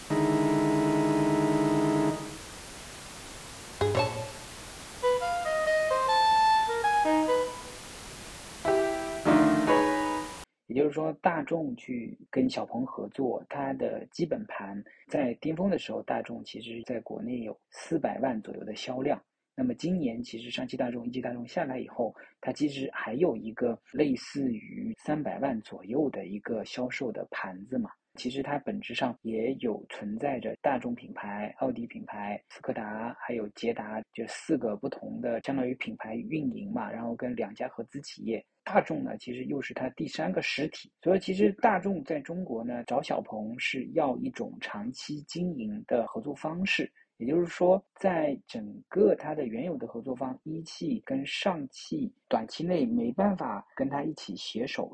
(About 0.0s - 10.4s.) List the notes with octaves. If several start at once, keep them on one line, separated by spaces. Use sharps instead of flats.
D3 D#3 G#3 D#4 E4
G2 G#4
A#2 D3 C#5 A5
B4
F5
D#5
D#5
C5
A5
A#4
G#5
D#4
B4
E4 G4
D3 D#3 F3 A3 D4 D#4
D#4 G#4 B4 C#5 B5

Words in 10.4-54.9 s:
也就是说，大众去跟小鹏合作，它的基本盘在巅峰的时候，大众其实在国内有四百万左右的销量。那么今年其实上汽大众、一汽大众下来以后，它其实还有一个类似于三百万左右的一个销售的盘子嘛。其实它本质上也有存在着大众品牌、奥迪品牌、斯柯达还有捷达这四个不同的相当于品牌运营嘛，然后跟两家合资企业，大众呢其实又是它第三个实体，所以其实大众在中国呢找小鹏是要一种长期经营的合作方式，也就是说，在整个它的原有的合作方一汽跟上汽，短期内没办法跟它一起携手。